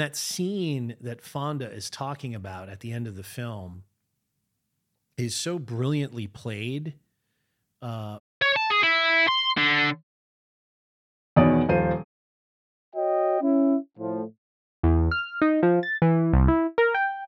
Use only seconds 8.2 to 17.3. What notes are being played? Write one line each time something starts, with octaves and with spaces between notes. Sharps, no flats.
C#5
A5
G#4
E4
C6
D3
E2 B2 D#3 C#5 D5 D#6
D#1 F3 C5 D#7
F#4 C#5 D#5 G5
C#4 E4
A2 F3
E2
F6
D#4
F3
A6
E3
C2
E4
A#4
G5